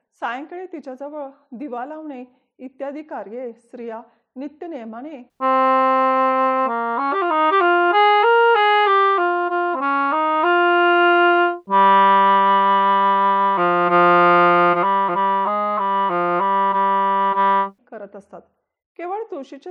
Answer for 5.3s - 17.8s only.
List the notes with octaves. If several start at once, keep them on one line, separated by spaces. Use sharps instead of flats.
C4
A#3
C#4
G4
F4
D#4
G4
F4
G#4
A#4
G#4
G4
F4
F4
C4
C#4
D#4
F4
G3
F3
F3
F3
G3
F3
G3
G#3
G3
F3
G3
G3
G3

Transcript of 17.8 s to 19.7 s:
करत असतात. केवळ तुळशीचे